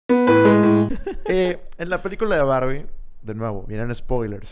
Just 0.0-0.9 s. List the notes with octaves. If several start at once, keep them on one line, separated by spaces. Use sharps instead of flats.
B3
A2 B4
G#3
A2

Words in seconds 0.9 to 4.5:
eh, en la película de Barbie, de nuevo, vienen spoilers.